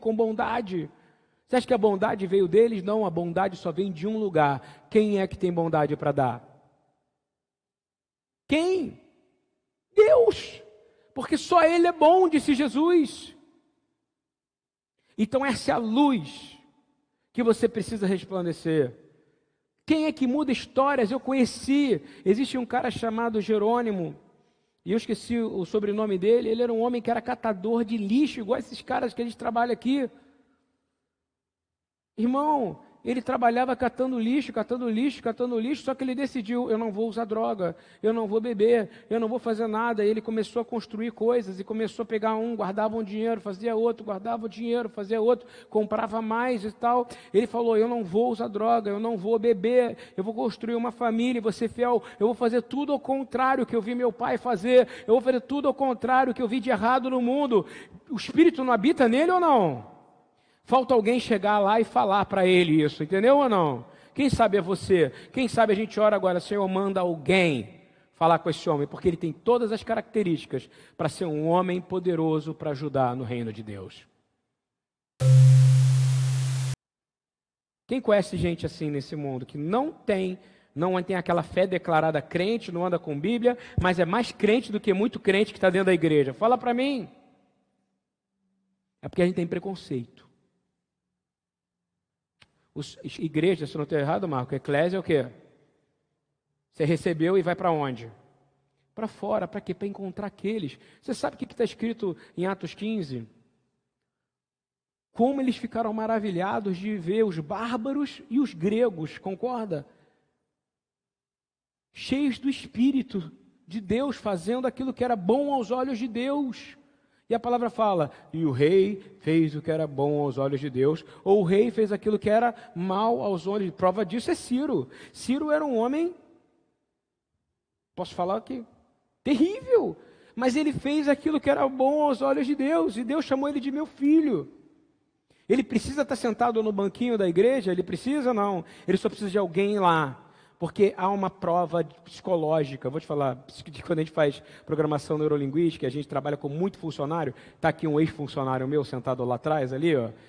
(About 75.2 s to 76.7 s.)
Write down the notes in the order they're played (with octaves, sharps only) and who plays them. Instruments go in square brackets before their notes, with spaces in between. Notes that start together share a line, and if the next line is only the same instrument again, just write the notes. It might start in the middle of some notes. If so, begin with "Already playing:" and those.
[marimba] C3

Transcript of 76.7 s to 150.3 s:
Quem conhece gente assim nesse mundo que não tem, não tem aquela fé declarada crente, não anda com Bíblia, mas é mais crente do que muito crente que está dentro da igreja? Fala para mim. É porque a gente tem preconceito. Os, igreja, se não estou errado, Marco, eclésia é o quê? Você recebeu e vai para onde? Para fora, para quê? Para encontrar aqueles. Você sabe o que está escrito em Atos 15? Como eles ficaram maravilhados de ver os bárbaros e os gregos, concorda? Cheios do Espírito de Deus, fazendo aquilo que era bom aos olhos de Deus. E a palavra fala: e o rei fez o que era bom aos olhos de Deus, ou o rei fez aquilo que era mal aos olhos. Prova disso é Ciro. Ciro era um homem, posso falar que terrível, mas ele fez aquilo que era bom aos olhos de Deus, e Deus chamou ele de meu filho. Ele precisa estar sentado no banquinho da igreja? Ele precisa? Não. Ele só precisa de alguém lá porque há uma prova psicológica. Vou te falar, quando a gente faz programação neurolinguística, a gente trabalha com muito funcionário. Está aqui um ex-funcionário meu sentado lá atrás, ali, ó,